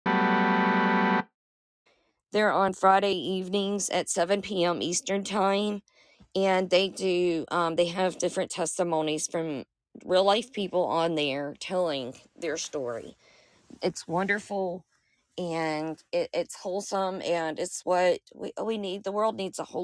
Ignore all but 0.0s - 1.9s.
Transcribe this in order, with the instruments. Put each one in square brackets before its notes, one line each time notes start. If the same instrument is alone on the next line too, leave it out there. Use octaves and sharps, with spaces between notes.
[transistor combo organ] F#3 G3 A3 B3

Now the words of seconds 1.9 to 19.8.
They're on Friday evenings at 7 p.m. Eastern Time and they do um, they have different testimonies from real life people on there telling their story. It's wonderful and it, it's wholesome and it's what we, we need the world needs a whole